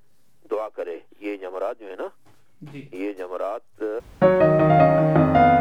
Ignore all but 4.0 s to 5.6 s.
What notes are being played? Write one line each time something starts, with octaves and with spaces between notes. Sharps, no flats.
F#3 C#5
D#3 D#5
D#3 D#5
F5
C#4 D#5
D#3
F2
B3 F5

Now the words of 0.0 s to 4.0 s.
دعا کرے۔ یہ جمرات جو ہے نا جی۔ یہ جمرات